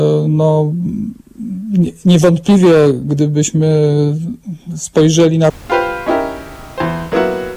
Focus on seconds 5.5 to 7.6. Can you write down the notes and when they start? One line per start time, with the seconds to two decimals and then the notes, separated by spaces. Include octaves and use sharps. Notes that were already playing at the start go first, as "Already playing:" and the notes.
5.70 F4 G4 B4 C5 F5
6.06 C#4 D#4 E4 G4 A#4
6.78 E2 C5
7.12 F#3 A#3 B3 E4 F#4